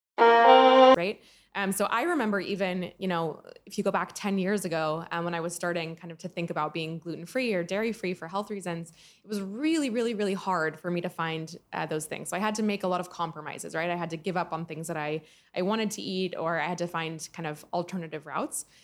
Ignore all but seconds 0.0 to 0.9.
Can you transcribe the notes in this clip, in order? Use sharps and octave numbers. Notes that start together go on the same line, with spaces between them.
A#3
C4